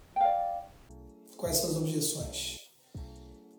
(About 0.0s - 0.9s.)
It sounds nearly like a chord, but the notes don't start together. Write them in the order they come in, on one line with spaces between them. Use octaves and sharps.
G5 F5 D5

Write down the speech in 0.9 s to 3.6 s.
quais são as objeções?